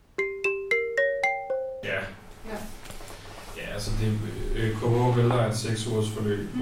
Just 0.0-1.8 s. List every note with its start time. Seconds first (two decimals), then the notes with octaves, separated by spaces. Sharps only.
0.18 G4 C7
0.44 G4 E7
0.71 A#4 C7
0.98 C#5 A#6
1.23 G5 C7
1.50 C5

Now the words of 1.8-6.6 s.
Ja. Ja. Ja, altså det, øh, KBH Billeder er et 6 ugers forløb, mm.